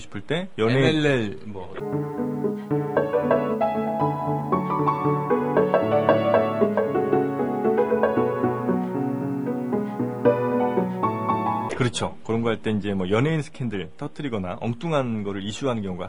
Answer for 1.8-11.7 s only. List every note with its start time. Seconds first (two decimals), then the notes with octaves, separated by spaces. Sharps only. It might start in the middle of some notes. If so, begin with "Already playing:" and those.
Already playing: D3 G#3
1.92 D3
2.18 B3
2.44 G#3
2.71 D3
2.96 D3 A4 C#5
3.13 B4 D5
3.23 B3
3.31 C#5 E5
3.49 A3
3.61 E5 G#5
3.75 A3
3.87 E5 G#5
4.00 D3 G#5 B5
4.27 D3
4.52 F#3 A5 C#6
4.70 B5 D6
4.79 D3
4.86 A5 C#6
5.05 D3
5.30 B3 G#4 B4
5.56 F#3 A4 C#5
5.74 C#5 E5
5.82 A2
5.91 D5 F#5
6.09 A2 C#5 E5
6.25 D5
6.34 A3 C#5 E5
6.61 G#3
6.77 A4 C#5
6.87 C#3
6.95 F#4 A4
7.12 C#3 F#4 A4
7.39 B3 G#4
7.64 A3 F#4 A4
7.77 G#4 B4
7.90 A3 G#4 B4
8.03 A4 C#5
8.16 B2 F#4 A4
8.43 B2 F#4
8.69 F#3
8.94 C#3
9.21 C#3
9.46 B3
9.72 G#3 G#4
9.99 B2
10.25 B2 B4 D5
10.51 B3
10.60 F#5 A5
10.77 F#3
11.03 A2 A5 C#6
11.29 A2 A5 C#6
11.46 G#5 B5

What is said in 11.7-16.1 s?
그렇죠. 그런 거할때 이제 뭐 연예인 스캔들 터뜨리거나 엉뚱한 거를 이슈하는 경우가